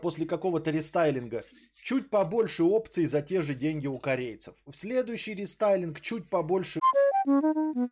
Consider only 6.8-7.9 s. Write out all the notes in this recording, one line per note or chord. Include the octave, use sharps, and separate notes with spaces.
C6
C#5
G5
C#4
D#4
D#4
B3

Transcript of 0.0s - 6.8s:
после какого-то рестайлинга чуть побольше опций за те же деньги у корейцев. В следующий рестайлинг чуть побольше